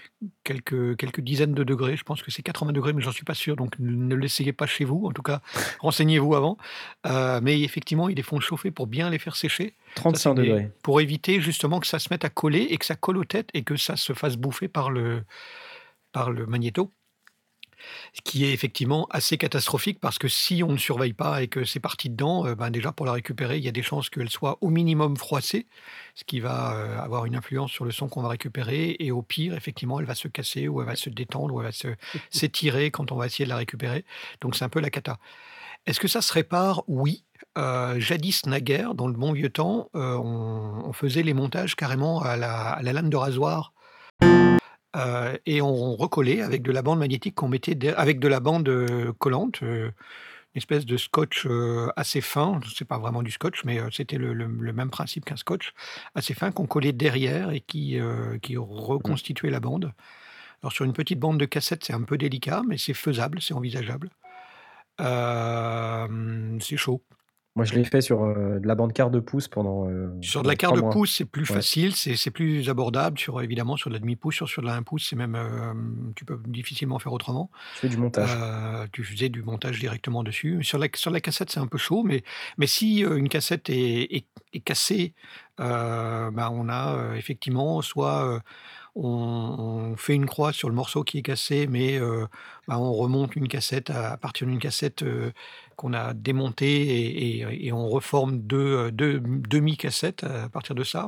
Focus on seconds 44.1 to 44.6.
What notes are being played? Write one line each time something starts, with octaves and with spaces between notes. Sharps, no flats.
F#2 C#3 F3 F#3 B3